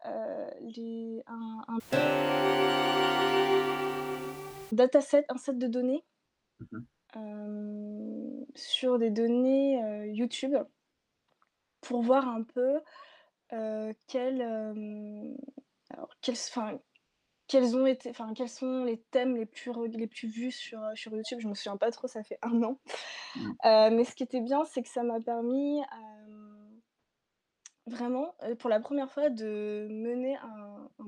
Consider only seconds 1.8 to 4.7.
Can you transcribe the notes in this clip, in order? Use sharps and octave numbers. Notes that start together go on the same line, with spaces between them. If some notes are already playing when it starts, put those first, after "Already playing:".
D3 C4 F4 G4 A#4 C#5 E5 F#5